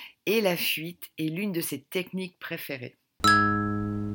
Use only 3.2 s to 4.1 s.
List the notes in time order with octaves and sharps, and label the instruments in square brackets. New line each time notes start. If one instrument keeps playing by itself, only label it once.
[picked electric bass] G#2 [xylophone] E6 G#6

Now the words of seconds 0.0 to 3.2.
et la fuite est l'une de ses techniques préférées.